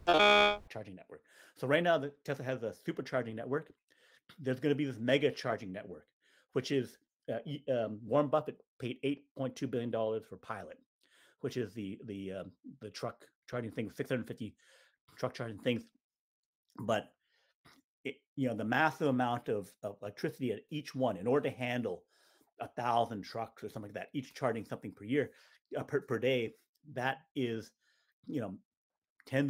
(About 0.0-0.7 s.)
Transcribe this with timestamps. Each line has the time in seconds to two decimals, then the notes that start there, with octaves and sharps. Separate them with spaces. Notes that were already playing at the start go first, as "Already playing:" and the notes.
0.08 F3
0.13 D#3
0.19 G#3